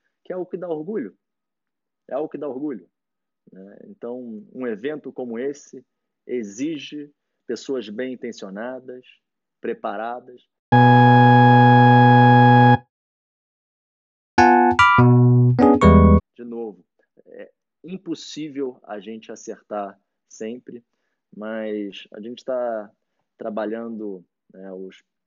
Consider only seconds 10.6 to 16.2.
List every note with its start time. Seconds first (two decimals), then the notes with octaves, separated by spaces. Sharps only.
10.72 B2 G#5
14.38 B3 F4 F#5 G#5 A5
14.79 B5 D6 F6
14.98 B2
15.59 B3 C#4 D4 G#4
15.81 E2 G3 G#3 B4 C#6